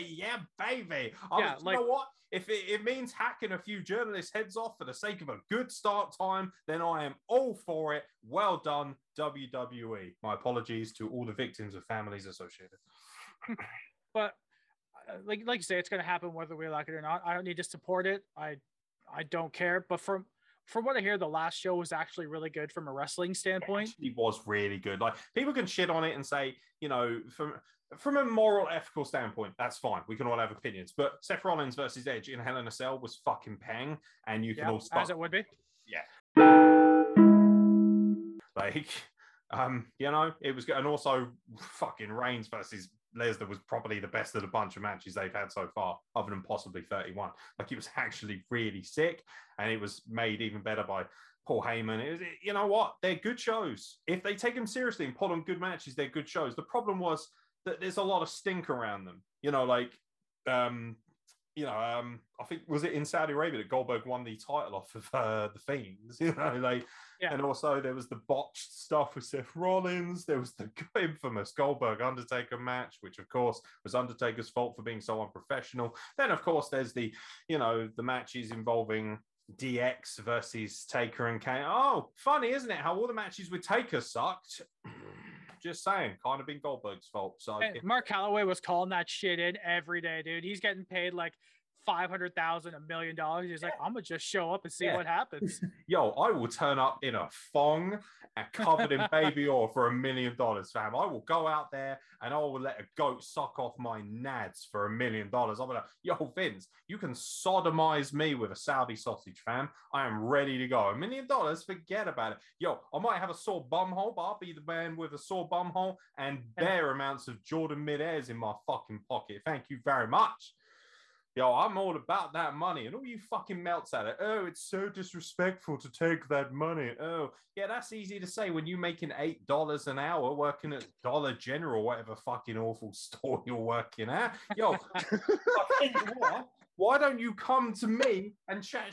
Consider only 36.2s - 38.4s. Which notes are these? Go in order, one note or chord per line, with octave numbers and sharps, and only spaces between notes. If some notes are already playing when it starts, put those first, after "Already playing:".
D#4 A4 B4 G5
G#3 E4